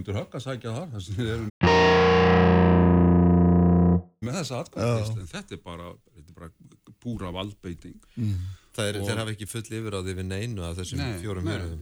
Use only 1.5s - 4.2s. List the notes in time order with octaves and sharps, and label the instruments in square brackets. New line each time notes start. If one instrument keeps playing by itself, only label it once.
[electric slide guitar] F2 A#4